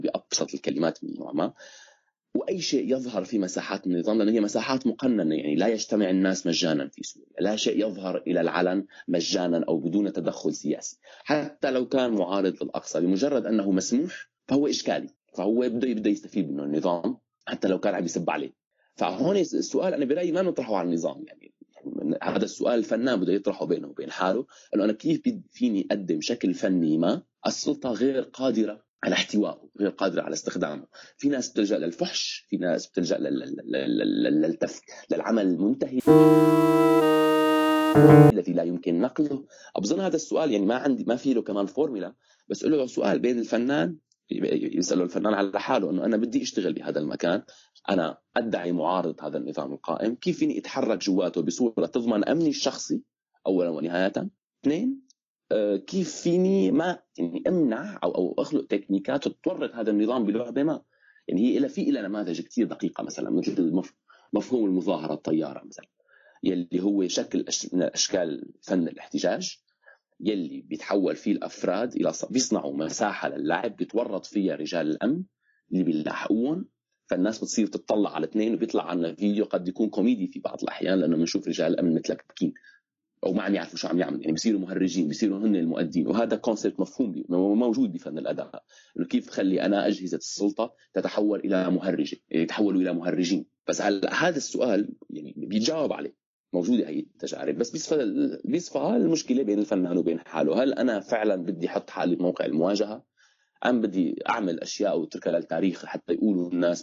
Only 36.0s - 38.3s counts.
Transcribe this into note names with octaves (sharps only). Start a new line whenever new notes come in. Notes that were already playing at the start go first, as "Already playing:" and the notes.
D#3 E4
D#4
D3 D#4
D#3
D3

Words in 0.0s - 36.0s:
بأبسط الكلمات من نوع ما. وأي شيء يظهر في مساحات النظام لأن هي مساحات مقننة يعني لا يجتمع الناس مجانا في سوريا، لا شيء يظهر إلى العلن مجانا أو بدون تدخل سياسي، حتى لو كان معارض للأقصى لمجرد أنه مسموح فهو إشكالي، فهو بده بده يستفيد منه النظام حتى لو كان عم يسب عليه. فهون السؤال أنا برأيي ما نطرحه على النظام يعني هذا السؤال الفنان بده يطرحه بينه وبين حاله إنه أنا كيف فيني أقدم شكل فني ما السلطة غير قادرة على احتوائه غير قادرة على استخدامه. في ناس بتلجأ للفحش في ناس لل- للتف... للعمل المنتهي